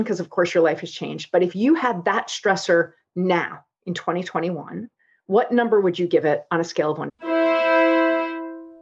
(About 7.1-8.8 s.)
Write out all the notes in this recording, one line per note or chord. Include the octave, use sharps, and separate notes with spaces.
E4 C5